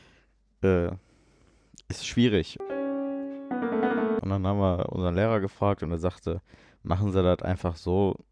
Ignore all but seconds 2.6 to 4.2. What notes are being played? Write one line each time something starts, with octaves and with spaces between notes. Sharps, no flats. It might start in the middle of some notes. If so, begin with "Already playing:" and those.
Already playing: G4
C#4
B3
A#3
A3
B3
A#3
A3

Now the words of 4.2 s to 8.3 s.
Und dann haben wir unseren Lehrer gefragt und er sagte, machen Sie das einfach so,